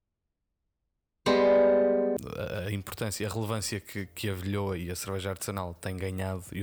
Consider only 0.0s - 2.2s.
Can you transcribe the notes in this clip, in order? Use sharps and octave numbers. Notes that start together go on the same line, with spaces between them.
G3 G#3 B3 G4 C5